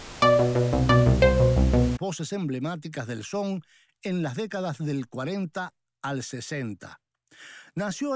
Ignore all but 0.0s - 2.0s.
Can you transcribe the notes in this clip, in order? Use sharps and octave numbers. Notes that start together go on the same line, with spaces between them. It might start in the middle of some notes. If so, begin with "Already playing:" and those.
B2 D5
B2
B2
C2
B2 D5
C2
C2 C5
B2
C2
B2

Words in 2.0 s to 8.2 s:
voces emblemáticas del son en las décadas del 40 al 60. Nació